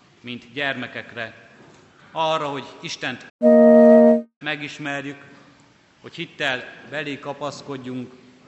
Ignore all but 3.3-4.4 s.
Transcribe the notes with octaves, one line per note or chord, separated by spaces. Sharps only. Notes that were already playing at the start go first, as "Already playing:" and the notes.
A#3 D#5